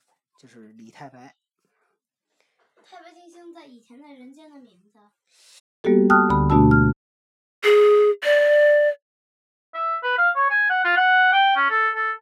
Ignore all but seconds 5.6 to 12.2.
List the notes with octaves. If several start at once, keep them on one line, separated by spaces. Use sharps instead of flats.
G3 A#3 B3 F#4 G4 A4
G5 A5 D#6 F6 F#6
D2 D3 B5
B2 A3 D4 F#4 A5 E6
F6
G#4
D5
E5
B4
F5
C#5
G#5
F#5
F4
F#5
G5
C#4
A4
A4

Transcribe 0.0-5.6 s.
就是李太白。太白金星在以前在人间的名字。